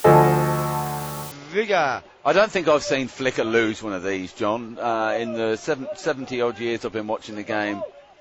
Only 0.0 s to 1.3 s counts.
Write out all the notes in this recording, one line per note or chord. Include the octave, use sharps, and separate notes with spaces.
D2 D3 F3 A4 D#5 G#5